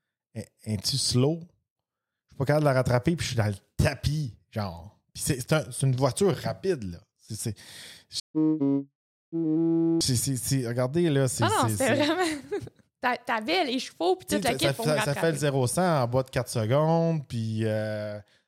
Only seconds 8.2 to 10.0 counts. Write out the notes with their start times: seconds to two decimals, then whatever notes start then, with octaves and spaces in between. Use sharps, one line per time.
8.35 D#3
8.60 C#3
9.33 E3
9.44 D#3
9.56 E3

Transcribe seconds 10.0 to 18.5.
regardez, là, c'est. Ah non, c'est- vraiment. T'a- T'avais les chevaux puis tu toute la ça, kit pour ça- ça fait le 0-100 en bas de 4 secondes, puis euh,